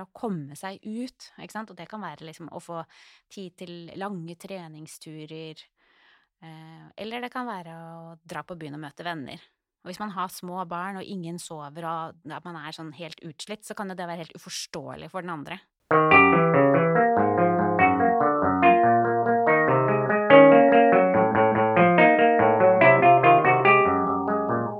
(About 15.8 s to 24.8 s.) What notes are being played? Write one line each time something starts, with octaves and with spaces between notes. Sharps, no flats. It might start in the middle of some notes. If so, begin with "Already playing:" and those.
D#3
F#2 G4
E3
C#3
E3
A#3
G#2
F3
G#2
F#2 F#4
A#3
D3
F#2
A#3 F4
A#2
A#3
A#3
D#3 D#4
C3
G#3
G#3
D#3 C#4
A#3
A#3
F#3
A2
A2
A2
F3
A#3 D#4
A#3
A2
F#3
C3 E4
C3 F4
D#3 F4
C3 F#4
G#3 G4
F#2
F#2
G#3
A#2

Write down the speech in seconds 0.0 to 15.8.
å komme seg ut, ikke sant, og det kan være liksom å få tid til lange treningsturer. Eh, eller det kan være å dra på byen og møte venner. Og hvis man har små barn og ingen sover og at man er sånn helt utslitt, så kan jo det være helt uforståelig for den andre.